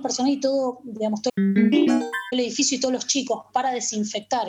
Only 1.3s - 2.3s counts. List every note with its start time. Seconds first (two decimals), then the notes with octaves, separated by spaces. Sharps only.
1.37 G3
1.56 G#3 A#3
1.72 D4 E4 F4 G4
1.86 B3 D#4 C#5 E5 F#5 G#5
2.00 A#4 G5
2.13 B5 C6 G6 A6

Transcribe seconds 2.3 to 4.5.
el edificio y todos los chicos para desinfectar